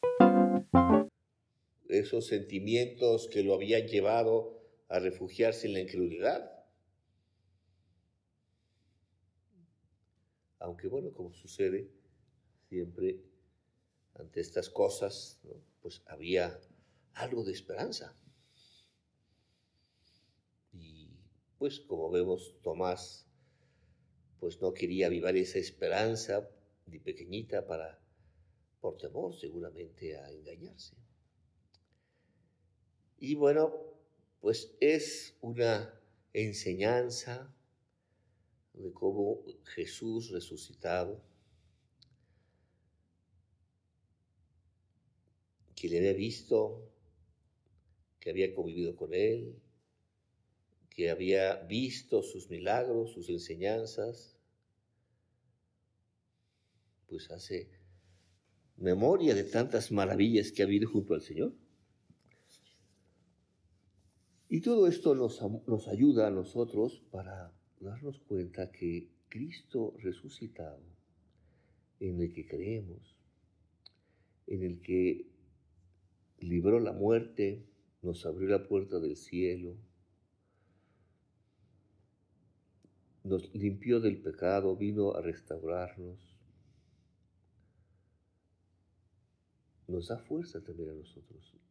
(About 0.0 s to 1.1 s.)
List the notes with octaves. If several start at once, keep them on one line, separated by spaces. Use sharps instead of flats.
B4
G3 B3 C#4 F4 C5 F5
F2 C4 F5 C6
A3 D4 G4 C#5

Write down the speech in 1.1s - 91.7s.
esos sentimientos que lo habían llevado a refugiarse en la incredulidad. Aunque bueno, como sucede siempre ante estas cosas, pues había algo de esperanza. Y pues como vemos, Tomás pues no quería avivar esa esperanza de pequeñita para por temor seguramente a engañarse. Y bueno, pues es una enseñanza de cómo Jesús resucitado, que le había visto, que había convivido con él, que había visto sus milagros, sus enseñanzas, pues hace memoria de tantas maravillas que ha habido junto al Señor. Y todo esto nos, nos ayuda a nosotros para darnos cuenta que Cristo resucitado, en el que creemos, en el que libró la muerte, nos abrió la puerta del cielo, nos limpió del pecado, vino a restaurarnos, nos da fuerza también a nosotros.